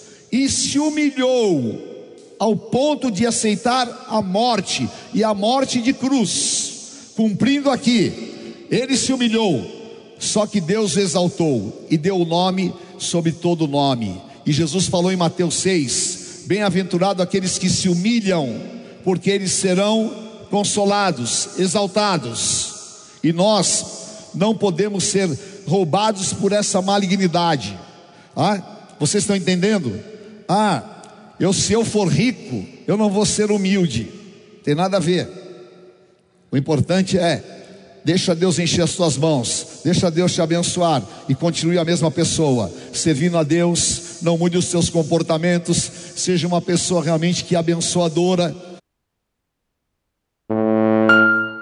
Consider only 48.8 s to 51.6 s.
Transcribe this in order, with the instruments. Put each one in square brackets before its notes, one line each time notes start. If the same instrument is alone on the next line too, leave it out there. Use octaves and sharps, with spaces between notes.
[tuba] A2
[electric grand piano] F6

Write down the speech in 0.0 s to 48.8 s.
e se humilhou ao ponto de aceitar a morte e a morte de cruz, cumprindo aqui, ele se humilhou, só que Deus exaltou e deu o nome sobre todo nome. E Jesus falou em Mateus 6: Bem-aventurado aqueles que se humilham, porque eles serão consolados, exaltados. E nós não podemos ser roubados por essa malignidade. Ah, vocês estão entendendo? Ah, eu se eu for rico, eu não vou ser humilde. Tem nada a ver. O importante é deixa Deus encher as tuas mãos, deixa Deus te abençoar e continue a mesma pessoa, servindo a Deus, não mude os seus comportamentos, seja uma pessoa realmente que é abençoadora,